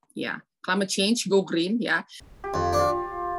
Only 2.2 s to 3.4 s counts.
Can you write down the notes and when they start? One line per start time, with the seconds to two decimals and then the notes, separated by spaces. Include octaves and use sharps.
2.44 G4
2.53 F2 F4
2.73 D4
2.79 F4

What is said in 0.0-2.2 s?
ya climate change go green ya.